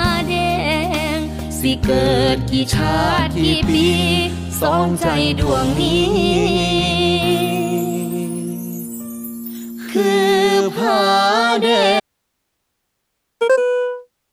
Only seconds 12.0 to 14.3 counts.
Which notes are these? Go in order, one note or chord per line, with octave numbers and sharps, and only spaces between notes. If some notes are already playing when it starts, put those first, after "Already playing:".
A#4
C5
B4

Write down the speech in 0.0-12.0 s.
แดงสิเกิดกี่ชาติกี่ปีสองใจดวงนี้แด